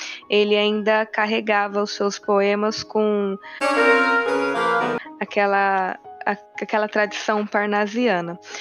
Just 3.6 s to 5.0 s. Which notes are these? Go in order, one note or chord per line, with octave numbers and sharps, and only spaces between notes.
C#4 D4
C4 C#4 F4 A#4
C#3 C#4 G#4 A#4 B4
F3 A#3 A#4 B4 F5
D#3 F#3 G3 A3 B3 A#4